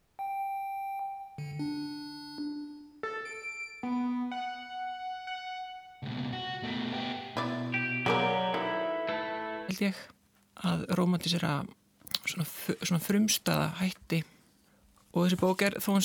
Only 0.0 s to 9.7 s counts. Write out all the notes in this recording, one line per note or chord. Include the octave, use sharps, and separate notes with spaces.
G5
D3
D4
A4
D7
B3
F#5
F#5
C#2 B2
F#4
B2 A3
B3 G4
B2 E4 D5
G4
F#3 G#3 A#3 A#4 D5
D#3 E4 A4 B4
A3 B4 A5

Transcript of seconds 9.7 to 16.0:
held ég að romantisera svona, svona frumstaða hætti. Og þessi bók er þó hann